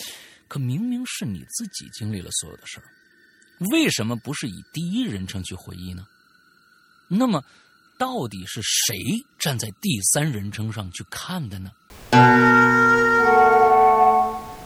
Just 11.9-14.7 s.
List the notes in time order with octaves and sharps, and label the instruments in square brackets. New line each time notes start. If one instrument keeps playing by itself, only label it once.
[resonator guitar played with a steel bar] B2 [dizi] A#4
[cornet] A3 [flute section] F#5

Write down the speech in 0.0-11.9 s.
可明明是你自己经历了所有的事儿，为什么不是以第一人称去回忆呢？那么，到底是谁站在第三人称上去看的呢？